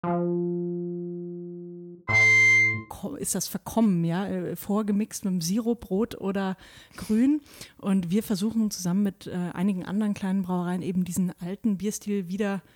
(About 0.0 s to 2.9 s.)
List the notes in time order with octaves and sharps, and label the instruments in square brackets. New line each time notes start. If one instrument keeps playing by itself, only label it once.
[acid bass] F3
[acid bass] A2 [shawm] C6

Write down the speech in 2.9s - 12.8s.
ist das verkommen, ja, äh, vorgemixt mit einem Sirup, Rot oder Grün. Und wir versuchen zusammen mit äh, einigen anderen kleinen Brauereien eben diesen alten Bierstil wieder